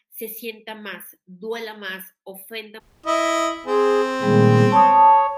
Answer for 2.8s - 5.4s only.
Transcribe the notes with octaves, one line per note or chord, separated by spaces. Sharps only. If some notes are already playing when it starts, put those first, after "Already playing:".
E4 D#5
C4 G#4
A#2 D#3 G3 G#3 B3 G#4
C#5 A5 D#6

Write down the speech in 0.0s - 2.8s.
se sienta más, duela más, ofenda